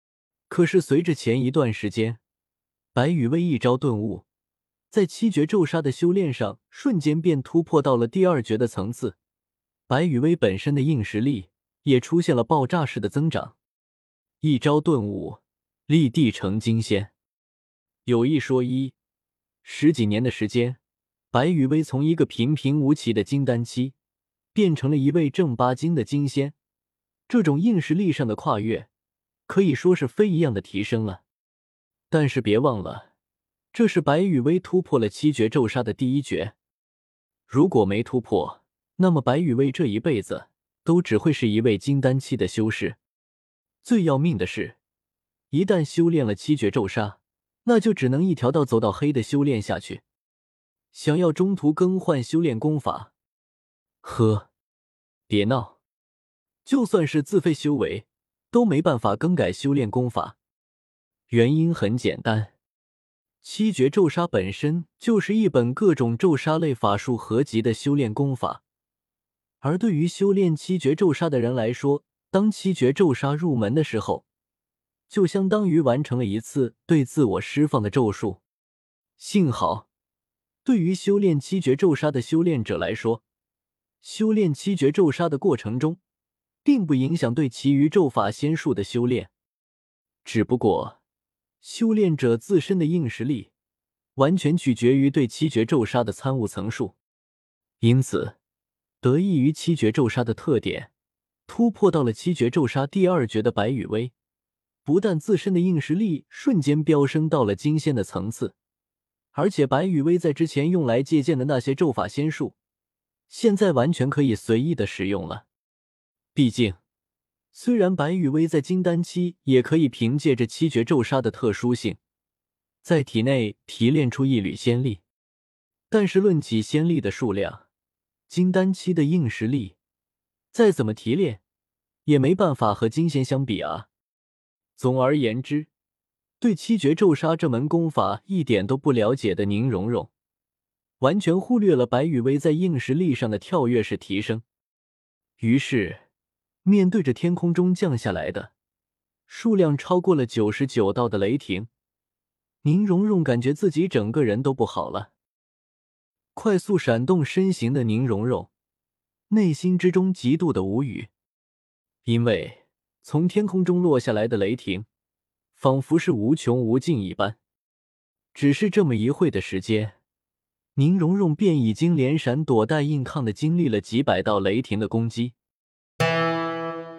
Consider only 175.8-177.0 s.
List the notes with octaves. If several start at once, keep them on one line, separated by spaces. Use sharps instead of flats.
E3